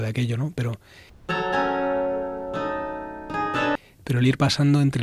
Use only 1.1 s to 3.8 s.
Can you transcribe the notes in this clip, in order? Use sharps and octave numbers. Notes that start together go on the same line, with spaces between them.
F#3 A4 C#5 A#5
A3 C#4 A#4 G#5
A3 D#4
D#4 G#4
D4 A4 B4 C#5 D#5 E5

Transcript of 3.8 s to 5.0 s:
pero el ir pasando entre